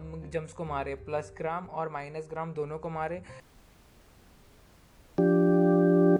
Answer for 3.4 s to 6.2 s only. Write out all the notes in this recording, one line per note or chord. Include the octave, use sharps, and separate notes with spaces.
F3 D4 G4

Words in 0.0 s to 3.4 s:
जम्स को मारे प्लस ग्राम और माइनस ग्राम दोनों को मारे.